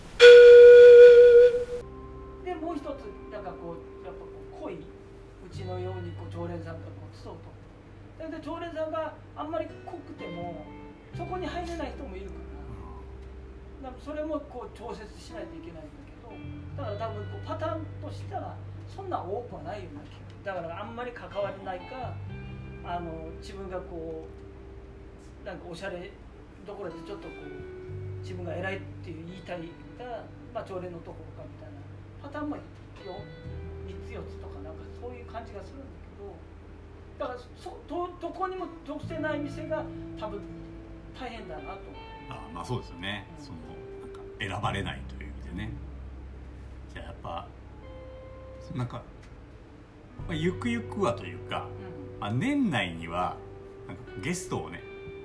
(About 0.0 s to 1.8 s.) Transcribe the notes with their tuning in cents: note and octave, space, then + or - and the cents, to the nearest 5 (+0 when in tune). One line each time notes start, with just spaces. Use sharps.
B4 -40